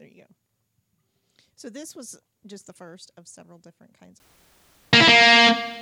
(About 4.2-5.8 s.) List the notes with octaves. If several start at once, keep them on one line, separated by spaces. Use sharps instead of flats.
A#3
E4
A#3